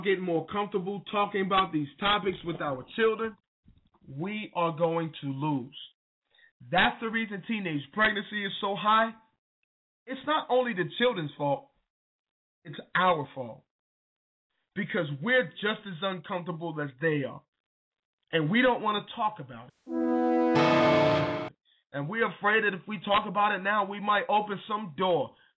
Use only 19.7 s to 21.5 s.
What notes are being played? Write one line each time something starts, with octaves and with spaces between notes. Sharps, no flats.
B3 E4
D3 F3 A4 D#5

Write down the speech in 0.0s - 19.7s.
getting more comfortable talking about these topics with our children, we are going to lose. That's the reason teenage pregnancy is so high. It's not only the children's fault, it's our fault. Because we're just as uncomfortable as they are. And we don't want to talk about